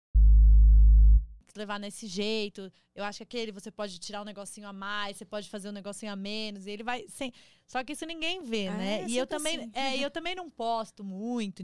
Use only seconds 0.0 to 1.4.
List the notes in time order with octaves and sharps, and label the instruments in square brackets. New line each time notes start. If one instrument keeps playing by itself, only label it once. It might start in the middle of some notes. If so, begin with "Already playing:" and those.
[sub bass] G#1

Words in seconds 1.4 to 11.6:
que levar nesse jeito. Eu acho que aquele você pode tirar um negocinho a mais, você pode fazer um negocinho a menos. E ele vai. Sem... Só que isso ninguém vê, ah, né? É, e eu também, assim. é, eu também não posto muito.